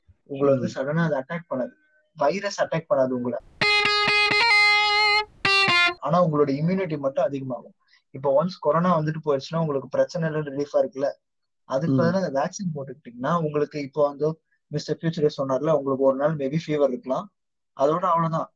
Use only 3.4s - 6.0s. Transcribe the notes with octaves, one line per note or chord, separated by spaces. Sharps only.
G#4
G#4
G#4
G#4
A#4
G#4
G4
F4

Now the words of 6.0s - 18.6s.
ஆனா உங்களோட இம்யூனிட்டி மட்டும் அதிகமாகும். இப்போ ஒன்ஸ் கொரோனா வந்துட்டு போயிடுச்சுன்னா உங்களுக்கு பிரச்சனை ரிலீஃபா இருக்குல்ல? அதுக்கு ம். பதிலா அந்த வேக்சின் போட்டுக்கிட்டீங்கன்னா உங்களுக்கு இப்போ வந்து மிஸ்டர் ஃபியூச்சர் சொன்னார்ல உங்களுக்கு ஒரு நாள் மேபி ஃபீவர் இருக்கலாம். அதோட அவ்வளவுதான்.